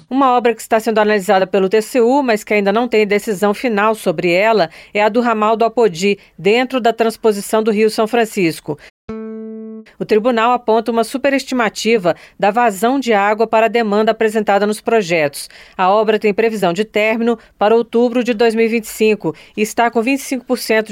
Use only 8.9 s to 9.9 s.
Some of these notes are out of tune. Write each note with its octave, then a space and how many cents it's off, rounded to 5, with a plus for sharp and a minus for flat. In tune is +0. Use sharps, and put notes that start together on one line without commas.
A3 +5